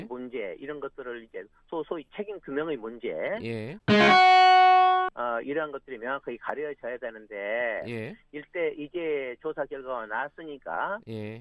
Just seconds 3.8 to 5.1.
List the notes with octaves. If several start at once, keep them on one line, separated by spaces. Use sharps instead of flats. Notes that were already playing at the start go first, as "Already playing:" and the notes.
G#3
F4
F#4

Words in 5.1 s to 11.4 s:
어, 이러한 것들이 명확하게 가려져야 되는데 예. 일대 이제 조사 결과가 나왔으니까 예.